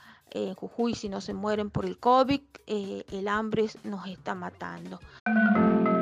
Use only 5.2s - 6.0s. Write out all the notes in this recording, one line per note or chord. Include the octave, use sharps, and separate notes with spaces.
A3
G#3
G3
C3 F3 F#3 A3
F#3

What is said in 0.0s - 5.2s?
en Jujuy si no se mueren por el COVID, eh, el hambre nos está matando.